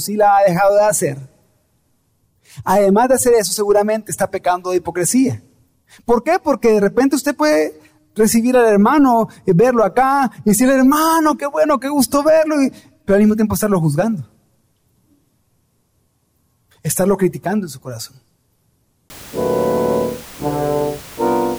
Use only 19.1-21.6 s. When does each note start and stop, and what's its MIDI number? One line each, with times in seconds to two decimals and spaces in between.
19.34 20.16 39
19.34 20.16 46
19.34 20.16 54
19.34 20.16 57
19.34 20.16 61
19.34 20.16 71
20.40 20.95 36
20.40 20.95 50
21.19 21.53 36
21.19 21.53 59
21.19 21.53 62
21.19 21.53 65
21.19 21.53 70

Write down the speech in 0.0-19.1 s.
sí la ha dejado de hacer. Además de hacer eso, seguramente está pecando de hipocresía. ¿Por qué? Porque de repente usted puede recibir al hermano, y verlo acá, y decirle, hermano, qué bueno, qué gusto verlo, pero al mismo tiempo estarlo juzgando. Estarlo criticando en su corazón.